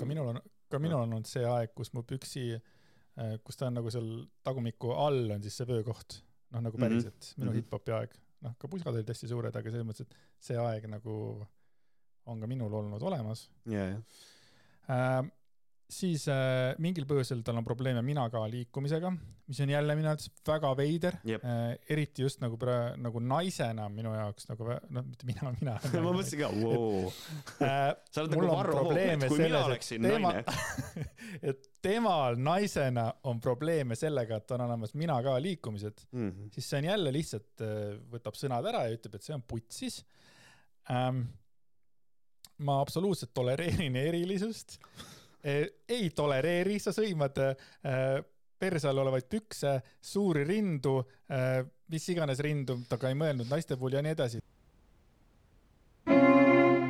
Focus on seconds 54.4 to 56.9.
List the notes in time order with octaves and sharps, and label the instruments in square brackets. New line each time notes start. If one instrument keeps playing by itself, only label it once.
[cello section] C3 C4 F4 [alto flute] C#4